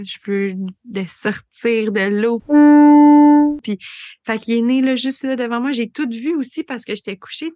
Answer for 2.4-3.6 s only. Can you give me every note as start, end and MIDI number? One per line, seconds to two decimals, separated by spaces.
2.50 3.54 62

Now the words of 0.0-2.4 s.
Je veux le sortir de l'eau.